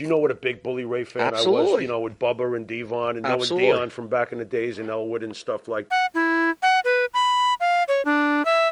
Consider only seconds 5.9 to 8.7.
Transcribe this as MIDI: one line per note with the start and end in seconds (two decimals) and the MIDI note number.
5.91 6.06 78
6.14 6.50 64
6.62 6.80 78
6.84 7.05 71
7.14 7.54 83
7.60 7.83 77
7.88 8.04 73
8.05 8.45 62
8.45 8.68 76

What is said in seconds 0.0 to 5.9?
you know what a big Bully Ray fan I was. You know, with Bubba and D-Von and knowing Absolutely. Dion from back in the days in Elwood and stuff like